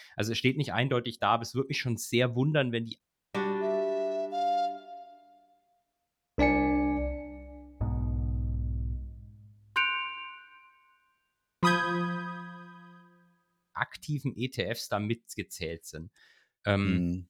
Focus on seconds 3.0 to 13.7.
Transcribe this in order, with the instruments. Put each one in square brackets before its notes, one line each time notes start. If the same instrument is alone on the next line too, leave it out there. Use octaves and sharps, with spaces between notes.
[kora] G3 D4 F#4
[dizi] E5
F5
[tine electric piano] C2 D4 D5 G#5 C#7
[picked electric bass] B1 G#2 B2
[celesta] C6 F#6 G6 C#7 D7 F7
[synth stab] F3 B5 D#6 G6 G#6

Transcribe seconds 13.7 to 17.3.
aktiven ETFs da mitgezählt sind. Ähm, mhm.